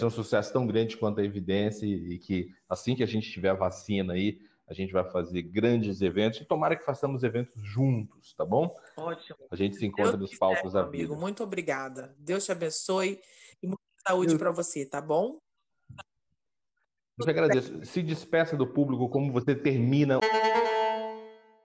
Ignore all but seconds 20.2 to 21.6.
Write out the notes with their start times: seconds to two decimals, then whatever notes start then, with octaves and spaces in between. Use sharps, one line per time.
20.22 A3
20.33 A3
20.43 A3
20.54 A#3
20.65 A3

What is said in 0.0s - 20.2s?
um sucesso tão grande quanto a evidência e, que assim que a gente tiver a vacina aí, a gente vai fazer grandes eventos e tomara que façamos eventos juntos, tá bom? Ótimo. A gente se encontra Deus nos quiser, palcos da amigo. vida. Muito obrigada. Deus te abençoe e muita saúde para você, tá bom? Eu te agradeço. Se despeça do público como você termina